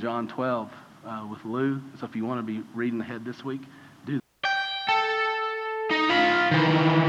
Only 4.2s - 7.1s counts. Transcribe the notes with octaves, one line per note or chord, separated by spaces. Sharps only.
G5
A4
D#4
F4 B5
D#3 E3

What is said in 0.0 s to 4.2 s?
John 12 uh, with Lou. So if you want to be reading ahead this week, do